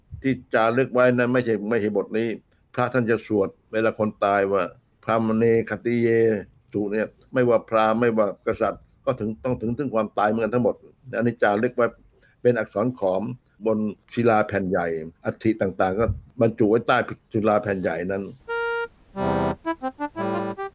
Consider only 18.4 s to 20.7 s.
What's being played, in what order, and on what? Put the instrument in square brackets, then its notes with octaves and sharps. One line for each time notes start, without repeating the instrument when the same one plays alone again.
[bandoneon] A#4
E2 C3 G3
E4
C4
D4
A2 G3 E4
F4
G4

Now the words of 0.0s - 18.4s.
ที่จารึกไว้นั้นไม่ใช่ไม่ใช่บทนี้พระท่านจะสวดเวลาคนตายว่าพรามเนคติเยสุเนี่ยไม่ว่าพราหมณ์ไม่ว่ากษัตริย์ ก็ถึงต้องถึงถึงความตายเหมือนกันทั้งหมดอันนี้จารึกไว้เป็นอักษรขอมบนศิลาแผ่นใหญ่อัฐิต่างๆ ก็บรรจุไว้ใต้ศิลาแผ่นใหญ่นั้น